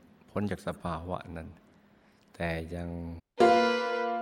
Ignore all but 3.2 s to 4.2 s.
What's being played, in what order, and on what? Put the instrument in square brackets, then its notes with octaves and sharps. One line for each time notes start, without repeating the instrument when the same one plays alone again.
[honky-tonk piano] A#3 F4 [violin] B4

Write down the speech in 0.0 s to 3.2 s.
พ้นจากสภาวะนั้นแต่ยัง